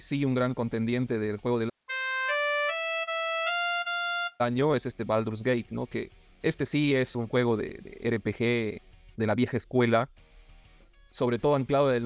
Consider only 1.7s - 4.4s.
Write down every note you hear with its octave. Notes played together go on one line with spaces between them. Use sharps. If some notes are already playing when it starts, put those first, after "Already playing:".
C5
D5
E5
E5
F5
F5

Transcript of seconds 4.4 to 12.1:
año es este Baldur's Gate, ¿no? Que este sí es un juego de RPG de la vieja escuela, sobre todo anclado en el